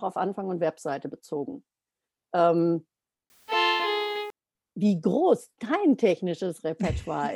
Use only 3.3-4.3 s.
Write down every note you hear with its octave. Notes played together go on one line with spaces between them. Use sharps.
F4 A4
G#4